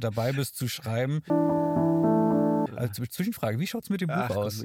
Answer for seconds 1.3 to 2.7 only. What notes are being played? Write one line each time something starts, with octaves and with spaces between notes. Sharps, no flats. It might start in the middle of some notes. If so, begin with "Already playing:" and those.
Already playing: E3 D4
D4
E3
A3
D4